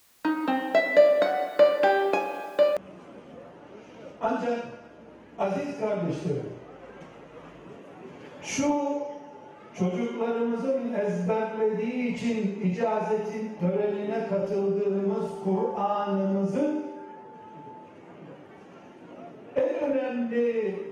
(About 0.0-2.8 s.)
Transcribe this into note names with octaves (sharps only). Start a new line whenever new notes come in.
D#4
C4
E5
D5
F#5
D5
G4
G#5
D5